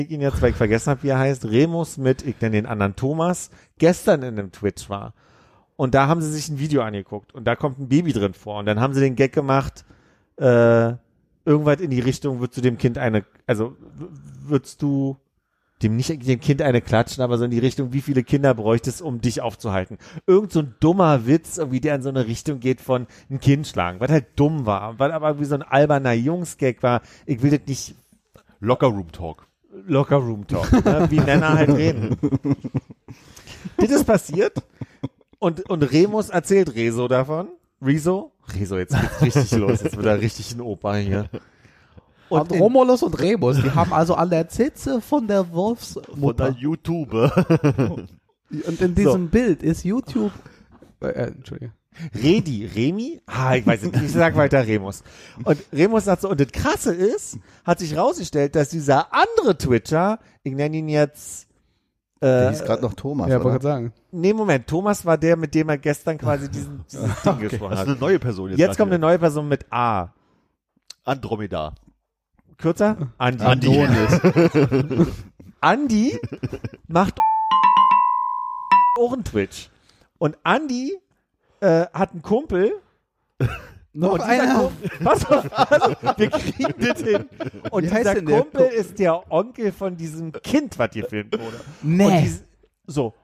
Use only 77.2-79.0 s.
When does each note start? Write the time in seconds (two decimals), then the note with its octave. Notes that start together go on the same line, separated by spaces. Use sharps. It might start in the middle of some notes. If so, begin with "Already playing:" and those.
Already playing: A5
77.51 C6
77.63 B5
77.77 C6
77.91 B5
78.72 B5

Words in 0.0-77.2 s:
ich ihn jetzt, weil ich vergessen habe, wie er heißt, Remus mit, ich nenne den anderen Thomas, gestern in einem Twitch war. Und da haben sie sich ein Video angeguckt und da kommt ein Baby drin vor. Und dann haben sie den Gag gemacht, äh, irgendwas in die Richtung, würdest du dem Kind eine, also würdest du dem nicht dem Kind eine klatschen, aber so in die Richtung, wie viele Kinder bräuchtest, um dich aufzuhalten. Irgend so ein dummer Witz, irgendwie, der in so eine Richtung geht von ein Kind schlagen, was halt dumm war, was aber wie so ein alberner Jungsgag war. Ich will das nicht Locker Room Talk. Locker Room Talk, ne? wie Männer halt reden. das ist passiert und, und Remus erzählt Rezo davon. Rezo? Rezo, jetzt geht's richtig los, jetzt wird er richtig ein Opa hier. Und in, Romulus und Remus, die haben also an der Zitze von der Von der Wolfsmutter. YouTube. Und in diesem Bild ist YouTube. Äh, äh, Entschuldige. Redi, Remi? Ah, ich weiß nicht. Ich sag weiter Remus. Und Remus sagt so, und das Krasse ist, hat sich rausgestellt, dass dieser andere Twitcher, ich nenne ihn jetzt, Der äh, hieß gerade noch Thomas, Ja, wollte gerade sagen. nee, Moment, Thomas war der, mit dem er gestern quasi diesen, dieses Ding gesprochen Das ist hat. eine neue Person jetzt. Jetzt kommt eine gerade neue Person mit A. wieder. Andromeda. Kürzer? Andi. Andi. Andi macht